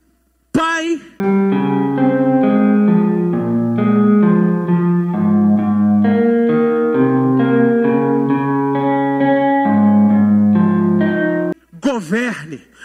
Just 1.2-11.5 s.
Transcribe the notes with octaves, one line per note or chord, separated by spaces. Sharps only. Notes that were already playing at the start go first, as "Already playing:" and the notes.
Already playing: G3
C#3
C4
G#3
F3
A#2
G#3
F3
F3
G#2
G#2
A#3
D#3
C3
A#3
C#3
C#3
C#4
C#4
G#2
G#2
F3
D#4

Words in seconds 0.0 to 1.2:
Pai,